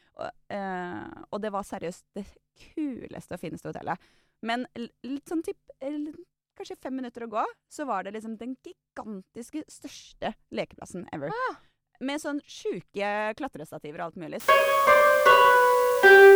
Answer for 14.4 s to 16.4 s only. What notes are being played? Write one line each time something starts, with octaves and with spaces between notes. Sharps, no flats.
C#5 D#5
C5 D5
B4 C#5
G4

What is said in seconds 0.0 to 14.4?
Og, eh, og det var seriøst det kuleste og fineste hotellet. Men litt sånn typ eh, Kanskje fem minutter å gå, så var det liksom den gigantiske største lekeplassen ever. Med sånn sjuke klatrestativer og alt mulig.